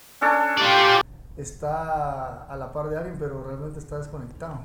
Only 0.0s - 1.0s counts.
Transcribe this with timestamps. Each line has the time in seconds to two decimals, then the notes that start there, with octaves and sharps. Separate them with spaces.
0.21 C#4 D4 A4
0.57 F4 G4 D5